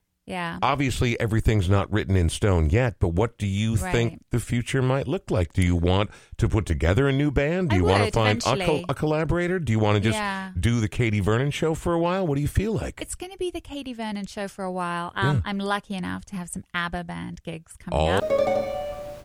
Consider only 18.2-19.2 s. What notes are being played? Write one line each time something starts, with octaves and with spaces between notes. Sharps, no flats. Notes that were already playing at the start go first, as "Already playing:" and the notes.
D#5
C#5
D5
F#5
D5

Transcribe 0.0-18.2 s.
Yeah. obviously everything's not written in stone yet but what do you Right. think the future might look like do you want to put together a new band do you want to find a, col- a collaborator do you want to just Yeah. do the katie vernon show for a while what do you feel like It's going to be the Katie Vernon show for a while. Um, Yeah. I'm lucky enough to have some ABBA band gigs coming up.